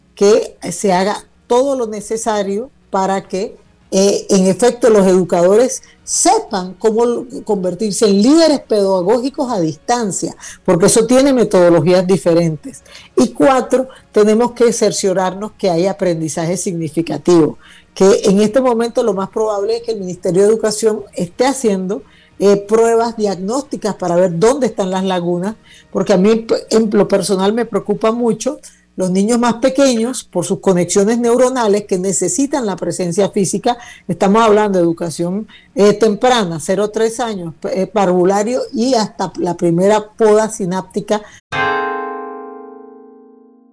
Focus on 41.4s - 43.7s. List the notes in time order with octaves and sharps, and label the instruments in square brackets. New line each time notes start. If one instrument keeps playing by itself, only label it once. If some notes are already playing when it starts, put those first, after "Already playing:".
[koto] A#3 C4 D#4 G#4 A4 C5